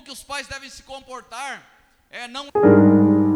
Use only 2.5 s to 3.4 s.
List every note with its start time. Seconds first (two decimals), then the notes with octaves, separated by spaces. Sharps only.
2.55 G#4
2.63 G#2 G3 D4 A#4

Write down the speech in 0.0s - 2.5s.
que os pais devem se comportar, é, não